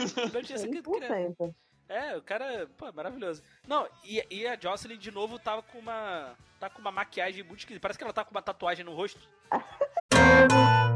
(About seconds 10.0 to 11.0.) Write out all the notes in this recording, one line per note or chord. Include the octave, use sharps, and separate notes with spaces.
E2 A2 A#3 C4 C5
A#2 B4 A5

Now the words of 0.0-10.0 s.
Não tinha sido criado. 100%. É, o cara, pô, maravilhoso. Não, e, e a Jocelyn de novo tava com uma. Tá com uma maquiagem muito esquisita. Parece que ela tá com uma tatuagem no rosto.